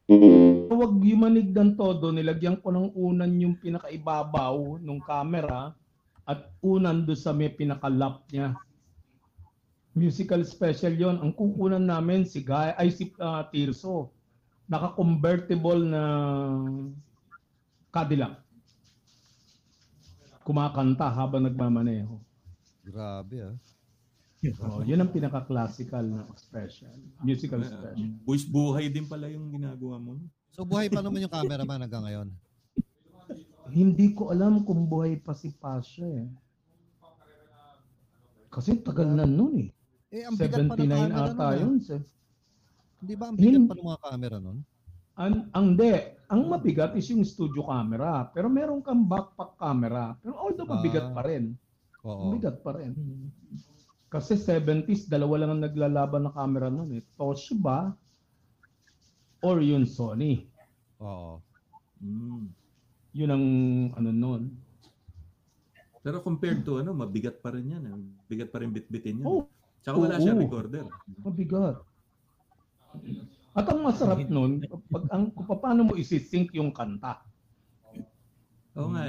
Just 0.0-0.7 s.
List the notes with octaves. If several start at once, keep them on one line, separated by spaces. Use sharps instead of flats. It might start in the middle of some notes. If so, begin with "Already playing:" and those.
G#2
G#2
F2